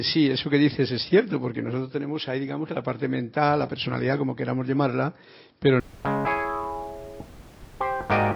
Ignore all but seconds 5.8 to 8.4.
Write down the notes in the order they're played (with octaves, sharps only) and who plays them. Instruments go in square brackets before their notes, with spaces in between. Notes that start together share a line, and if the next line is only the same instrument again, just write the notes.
[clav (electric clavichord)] C#3 G#3
E4 G#4 C#5
G4 C5
G#2 A#3 F#4 G4 D5 D#5